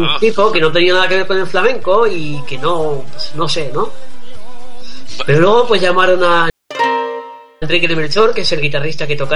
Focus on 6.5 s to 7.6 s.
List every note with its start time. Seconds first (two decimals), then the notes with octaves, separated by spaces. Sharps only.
6.70 D5
6.75 C5
6.79 A#4
6.83 C4